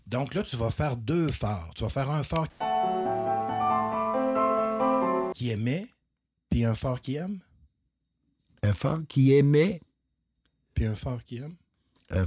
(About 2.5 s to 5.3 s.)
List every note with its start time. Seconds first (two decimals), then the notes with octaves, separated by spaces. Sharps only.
2.60 A3 F#5 A5
2.83 F#3
3.05 A2 E5 G5
3.26 A3 E5 G5
3.48 A2 F#5 A5
3.60 D6
3.70 A3 A5 C6
3.92 A3 B5 D6
4.14 C4
4.35 A3 C6 E6
4.57 A3
4.79 C4 B5 D6
5.01 F#3 A5 C6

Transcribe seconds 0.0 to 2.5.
Donc là, tu vas faire deux phares. Tu vas faire un phare